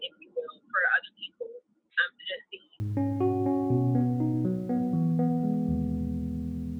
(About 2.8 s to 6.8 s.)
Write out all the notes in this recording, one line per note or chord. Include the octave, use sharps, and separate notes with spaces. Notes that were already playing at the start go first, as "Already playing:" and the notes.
Already playing: G#2
C#4
F#4
C#4
B2
B3
D#4
F#3
B3
E3
B3
G#3
D#2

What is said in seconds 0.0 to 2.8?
if you will, for other people um, to just see.